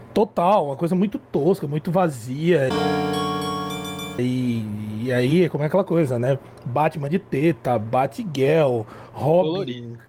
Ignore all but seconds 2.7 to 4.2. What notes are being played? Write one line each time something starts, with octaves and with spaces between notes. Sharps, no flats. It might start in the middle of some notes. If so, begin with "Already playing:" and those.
Already playing: F#2 D3 F#3 A#3 D4 D6
C#6
C#6
D6
D6
D6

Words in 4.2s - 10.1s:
E, e aí, como é aquela coisa, né? Batman de teta, Batgirl, Robin, colorido.